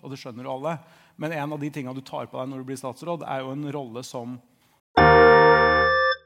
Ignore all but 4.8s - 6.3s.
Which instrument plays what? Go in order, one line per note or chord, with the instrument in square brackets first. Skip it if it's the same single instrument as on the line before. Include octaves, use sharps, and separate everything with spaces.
[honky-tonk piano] D#2 [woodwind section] A#4 [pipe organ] C5 D6 A6